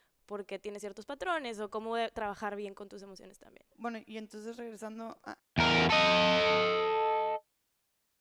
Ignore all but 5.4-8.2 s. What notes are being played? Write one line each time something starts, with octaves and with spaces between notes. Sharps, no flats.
E2 A#4
A4 D#5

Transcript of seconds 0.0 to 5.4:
porque tiene ciertos patrones o cómo trabajar bien con tus emociones también. Bueno, y entonces regresando a...